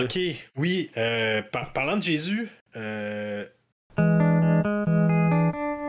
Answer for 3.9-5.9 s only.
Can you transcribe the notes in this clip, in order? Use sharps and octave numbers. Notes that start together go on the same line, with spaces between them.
E3 G#3
D4
G#3
G#3
E3 G#3
G#4
D4
D4